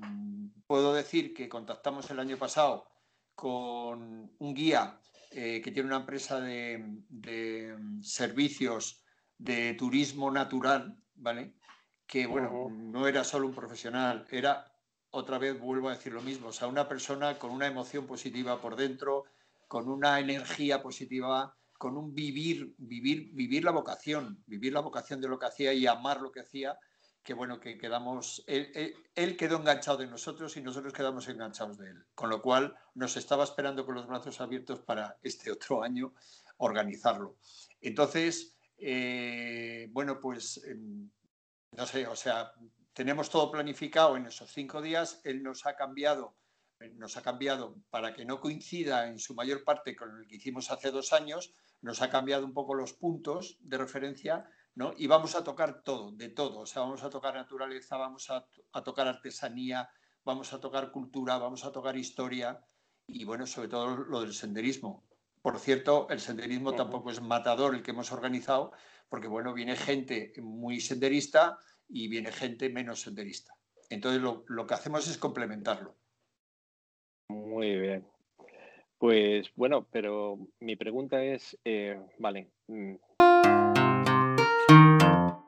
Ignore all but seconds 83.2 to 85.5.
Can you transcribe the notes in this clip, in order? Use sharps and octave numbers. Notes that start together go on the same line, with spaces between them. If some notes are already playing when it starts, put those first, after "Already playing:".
Already playing: F4
G#2
C3
C3
A#4
D#3
F2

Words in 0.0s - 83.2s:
puedo decir que contactamos el año pasado con un guía eh, que tiene una empresa de, servicios de turismo natural, ¿vale? Que, bueno, no era solo un profesional, era, otra vez vuelvo a decir lo mismo, o sea, una persona con una emoción positiva por dentro, con una energía positiva con un vivir, vivir, vivir la vocación, vivir la vocación de lo que hacía y amar lo que hacía, que bueno, que quedamos, él, quedó enganchado de nosotros y nosotros quedamos enganchados de él, con lo cual nos estaba esperando con los brazos abiertos para este otro año organizarlo. Entonces, eh, bueno, pues em, no sé, o sea, tenemos todo planificado en esos cinco días, él nos ha cambiado nos ha cambiado para que no coincida en su mayor parte con el que hicimos hace dos años, nos ha cambiado un poco los puntos de referencia, ¿no? Y vamos a tocar todo, de todo. O sea, vamos a tocar naturaleza, vamos a, tocar artesanía, vamos a tocar cultura, vamos a tocar historia y, bueno, sobre todo lo del senderismo. Por cierto, el senderismo tampoco es matador el que hemos organizado, porque, bueno, viene gente muy senderista y viene gente menos senderista. Entonces, lo, lo que hacemos es complementarlo. Muy bien. Pues bueno, pero mi pregunta es, eh, vale, mm,